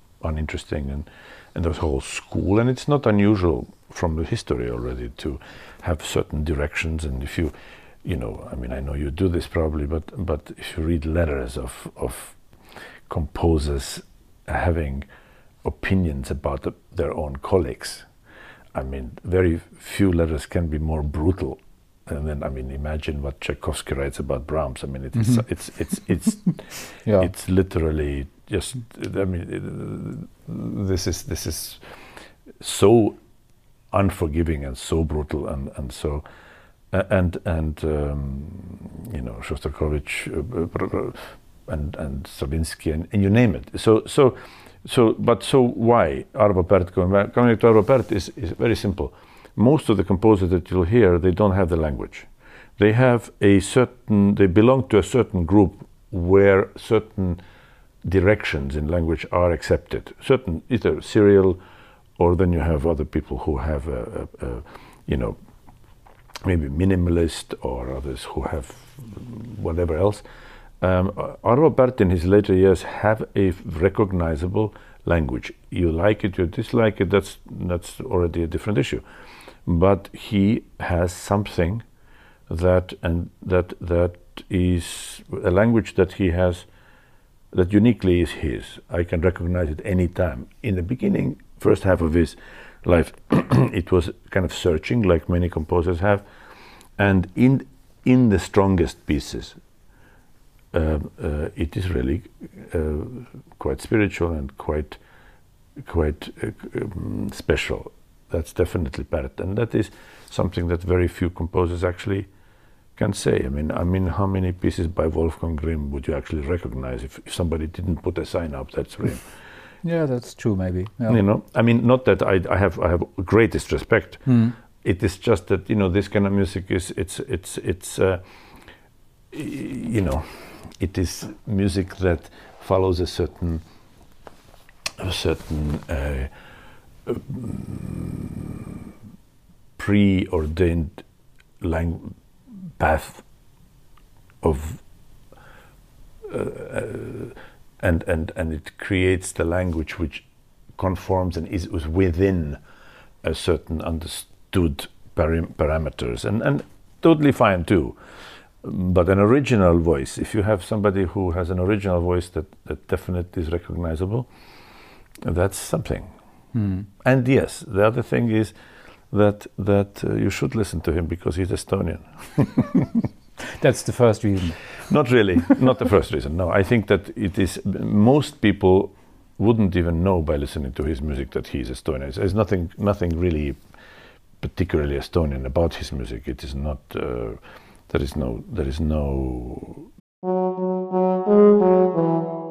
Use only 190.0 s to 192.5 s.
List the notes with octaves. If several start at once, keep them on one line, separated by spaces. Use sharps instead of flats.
F#3
F#3
F#3
G#3
F#3
E3